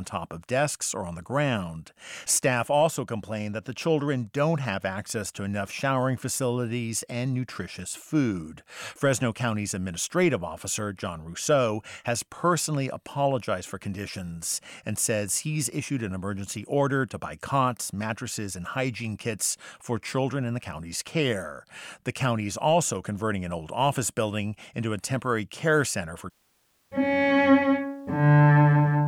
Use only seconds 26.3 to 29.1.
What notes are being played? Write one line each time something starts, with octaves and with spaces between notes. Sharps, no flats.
C#4
D3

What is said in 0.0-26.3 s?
on top of desks or on the ground. Staff also complain that the children don't have access to enough showering facilities and nutritious food. Fresno County's administrative officer, John Rousseau, has personally apologized for conditions and says he's issued an emergency order to buy cots, mattresses, and hygiene kits for children in the county's care. The county is also converting an old office building into a temporary care center for